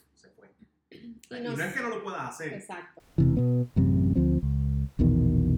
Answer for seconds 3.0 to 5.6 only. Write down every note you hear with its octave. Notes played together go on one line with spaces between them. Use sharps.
E1 C3 E3
B2 B3
A1 F#2 C3
D2 F3 C4
C#2
A#1 E2 B2 D#3